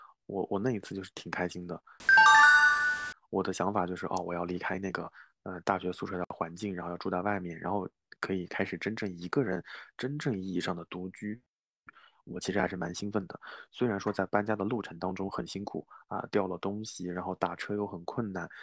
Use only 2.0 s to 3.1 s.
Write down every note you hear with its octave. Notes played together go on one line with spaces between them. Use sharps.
G6
A5
D6
A6
F#6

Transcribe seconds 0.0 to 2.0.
我我那一次就是挺开心的。